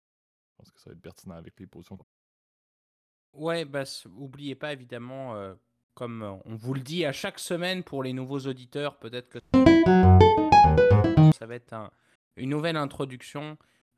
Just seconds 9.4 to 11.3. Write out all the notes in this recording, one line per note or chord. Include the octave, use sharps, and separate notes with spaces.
C4
E4
F#3
F#2
A4
D#4
G#5
D#2
B4
G#2
E4
D#3